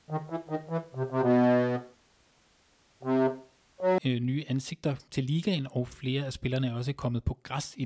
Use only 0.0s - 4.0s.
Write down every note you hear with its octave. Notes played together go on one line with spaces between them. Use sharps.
D#3
E3
D#3
E3
C3
C3
B2
C3
F#3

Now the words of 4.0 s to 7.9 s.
øh, nye ansigter til ligaen, og flere af spillerne er også kommet på græs i